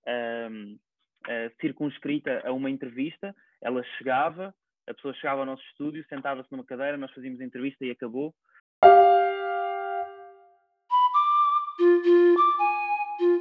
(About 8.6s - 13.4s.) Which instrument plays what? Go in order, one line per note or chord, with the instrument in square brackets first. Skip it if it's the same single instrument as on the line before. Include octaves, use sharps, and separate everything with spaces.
[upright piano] G4 F5
[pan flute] B5
D6
F4
F4
D6
G#5
F4